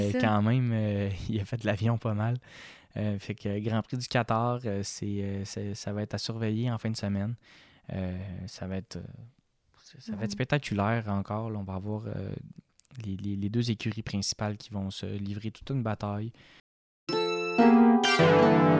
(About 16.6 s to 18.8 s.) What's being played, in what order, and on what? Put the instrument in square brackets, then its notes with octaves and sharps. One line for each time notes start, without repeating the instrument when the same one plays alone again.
[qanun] F3 A4 [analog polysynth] E6
[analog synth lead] A#3 [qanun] B3 G4 G#4
[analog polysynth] G4 F5 G5 [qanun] B5
[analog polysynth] G2 D3 [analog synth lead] E3 [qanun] E5
[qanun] A#3 A4